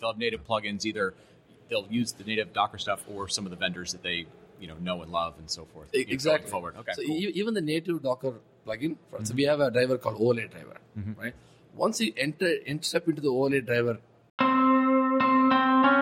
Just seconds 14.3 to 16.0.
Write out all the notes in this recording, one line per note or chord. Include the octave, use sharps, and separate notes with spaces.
C4
C4
C4
C#4